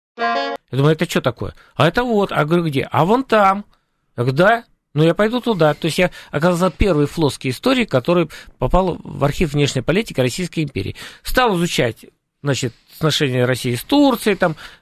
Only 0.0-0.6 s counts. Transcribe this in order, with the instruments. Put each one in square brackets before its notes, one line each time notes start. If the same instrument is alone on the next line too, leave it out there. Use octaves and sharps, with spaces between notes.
[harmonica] A#3 [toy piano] A#4 F5 C6
[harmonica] C#4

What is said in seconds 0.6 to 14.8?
Я думаю, это что такое? А это вот, а говорю, где? А вон там. Я да, ну я пойду туда. То есть я оказался первый флотский историк, который попал в архив внешней политики Российской империи. Стал изучать, значит, отношения России с Турцией, там,